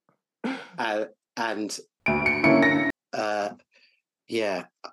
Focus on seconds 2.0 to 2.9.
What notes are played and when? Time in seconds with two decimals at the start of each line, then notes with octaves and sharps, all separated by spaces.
2.06 D2 D7
2.26 C#7
2.43 D3 A#3 C#4 E4 C#7
2.63 A#6